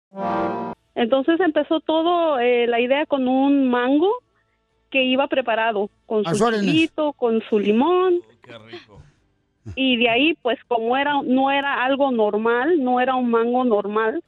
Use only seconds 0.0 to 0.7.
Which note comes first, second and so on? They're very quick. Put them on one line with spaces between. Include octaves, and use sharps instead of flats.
G3 F3 A#3 A2